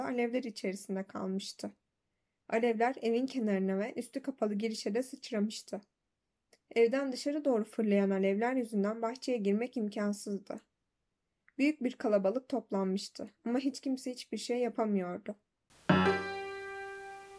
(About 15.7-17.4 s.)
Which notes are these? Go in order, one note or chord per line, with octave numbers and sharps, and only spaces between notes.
F#2
G4